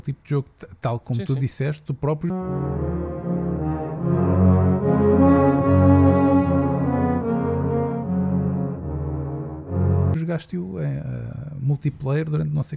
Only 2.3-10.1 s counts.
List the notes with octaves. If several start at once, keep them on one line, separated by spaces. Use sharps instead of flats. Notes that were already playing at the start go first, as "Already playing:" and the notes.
Already playing: F#3
D#2 C#3
F3
D#2 C#3
D#3
F#2 C#3 F3
F#3
F2 C#3 G#3
C#4
F#2 C#3 C#4
F2 C#3
B3
F2 C#3 A#3
A#3
F2 C#3 F#3
D#2 C#3
F#2 C#3 F3